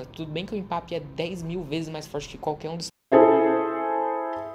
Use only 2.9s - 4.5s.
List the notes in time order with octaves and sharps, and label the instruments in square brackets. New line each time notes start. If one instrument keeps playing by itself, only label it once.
[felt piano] E4 G#4 A4 C5 E5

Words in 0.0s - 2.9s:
Tudo bem que o Empap é 10 mil vezes mais forte que qualquer um dos